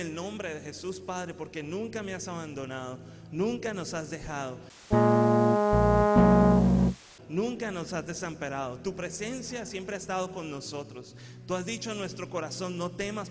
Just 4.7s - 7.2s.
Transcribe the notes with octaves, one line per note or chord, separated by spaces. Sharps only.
A#2 G#3
A#1
C2 F#3 A#3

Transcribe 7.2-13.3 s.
nunca nos has desamparado. Tu presencia siempre ha estado con nosotros. Tú has dicho en nuestro corazón, no temas